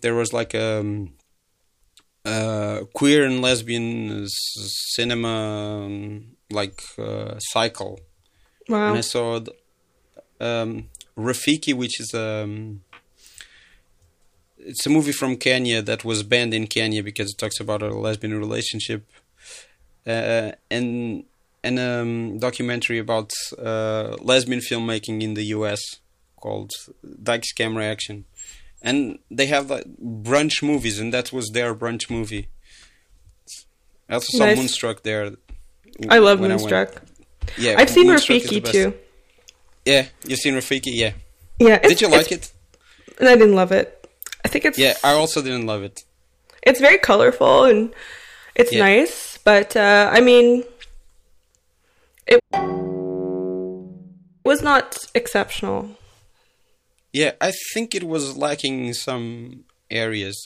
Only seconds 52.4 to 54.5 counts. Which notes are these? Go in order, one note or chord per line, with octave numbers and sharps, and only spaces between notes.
B1 F#2 E3 F#3 F#4 E5 G5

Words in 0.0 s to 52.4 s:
there was like a um, uh, queer and lesbian cinema um, like uh, cycle, Wow. and I saw th- um, Rafiki, which is um, it's a movie from Kenya that was banned in Kenya because it talks about a lesbian relationship, uh, and and um, documentary about uh, lesbian filmmaking in the U.S. called Dykes Camera Action, and they have like brunch movies, and that was their brunch movie. I also saw Nice. Moonstruck there. I love. Moonstruck. Yeah, I've seen Moonstruck Rafiki too. Yeah, you've seen Rafiki. Yeah, Yeah. Did you like it? And I didn't love it. I think it's Yeah, I also didn't love it. it's very colorful and it's Yeah. nice, but uh, I mean, It